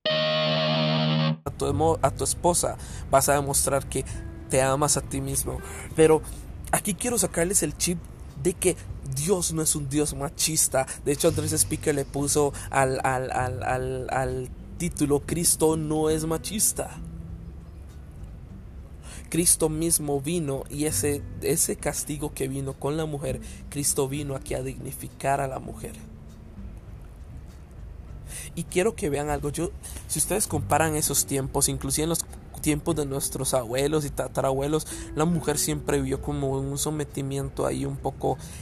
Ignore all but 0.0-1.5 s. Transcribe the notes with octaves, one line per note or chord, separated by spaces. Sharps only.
D#2 D#5